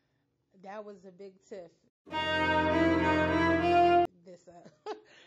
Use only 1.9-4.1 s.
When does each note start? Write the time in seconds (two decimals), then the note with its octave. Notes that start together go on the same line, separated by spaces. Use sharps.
2.11 F2 C3 D#3 D#4
2.72 E4
3.02 D#4
3.31 E4
3.62 F4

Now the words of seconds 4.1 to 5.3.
This uh,